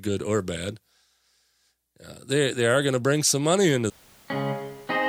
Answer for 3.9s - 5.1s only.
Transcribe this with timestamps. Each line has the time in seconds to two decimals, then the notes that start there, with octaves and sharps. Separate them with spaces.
4.30 C#3 G#3 C#4
4.89 C4 D#4 G#4 C5 D#5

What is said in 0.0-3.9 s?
good or bad. Uh, they, they are going to bring some money into